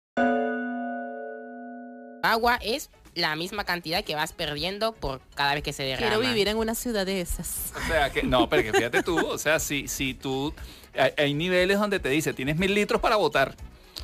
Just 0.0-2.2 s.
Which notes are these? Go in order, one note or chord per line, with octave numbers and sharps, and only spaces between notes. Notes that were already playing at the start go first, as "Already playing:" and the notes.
B3 A4 C#5 D5 F5 F#6